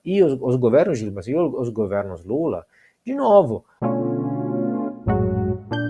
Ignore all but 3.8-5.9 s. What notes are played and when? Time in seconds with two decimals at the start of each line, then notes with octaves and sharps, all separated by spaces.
3.82 B2 D3 A3 C#4 F4
5.06 A#1 F#2 A2 F#3 G#3 F#4
5.71 A#2 D4 G6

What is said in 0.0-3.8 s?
e os, os governos Dilma e os governos Lula, de novo,